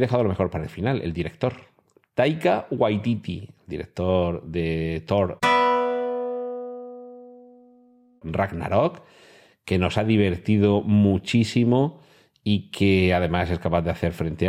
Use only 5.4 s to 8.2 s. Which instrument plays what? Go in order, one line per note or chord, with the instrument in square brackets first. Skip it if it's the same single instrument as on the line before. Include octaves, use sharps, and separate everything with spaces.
[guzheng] B3 B4 D5 E5